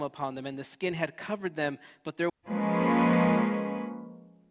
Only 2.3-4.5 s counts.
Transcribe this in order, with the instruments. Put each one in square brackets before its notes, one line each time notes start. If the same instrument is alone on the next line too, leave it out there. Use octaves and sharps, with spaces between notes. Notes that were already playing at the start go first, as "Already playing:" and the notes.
[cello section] F3 G#3 A#3 C#4 B4